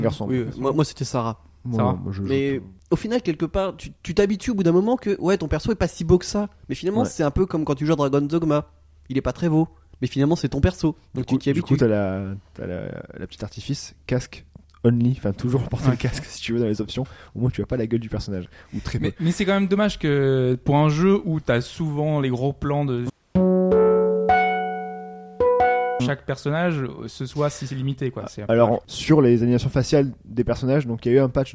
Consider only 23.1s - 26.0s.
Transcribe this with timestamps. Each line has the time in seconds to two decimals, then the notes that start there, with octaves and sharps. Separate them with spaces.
23.35 F#3
23.72 A4
24.29 F#5
25.40 B4
25.60 F#5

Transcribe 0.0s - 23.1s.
garçon Oui, moi, moi c'était Sarah. Moi, Ça va moi, je joue- Mais au final, quelque part, tu tu t'habitues au bout d'un moment que ouais, ton perso est pas si beau que ça. Mais finalement, Ouais. c'est un peu comme quand tu joues à Dragon Dogma. Il est pas très beau. Mais finalement, c'est ton perso. Donc tu t'y du coup habitues. t'as la, t'as la, la petite artifice casque only enfin toujours porter Ouais. le casque si tu veux dans les options au moins tu as pas la gueule du personnage ou très peu Mais, mais c'est quand même dommage que pour un jeu où t'as souvent les gros plans de Mm.